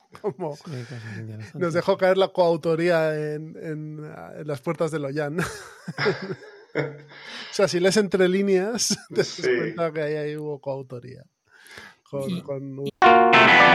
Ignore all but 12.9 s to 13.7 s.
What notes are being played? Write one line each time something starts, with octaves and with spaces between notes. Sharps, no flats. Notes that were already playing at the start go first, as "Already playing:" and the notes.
A#3 F4 F#4
C3 A3
F2 B3
D5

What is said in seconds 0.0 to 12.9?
como Sí, cosas interesantes. nos dejó caer la coautoría en, en, en las puertas de Loyan. o sea, si lees entre líneas, te das Sí. cuenta que ahí, ahí hubo coautoría con, Y- con y- V.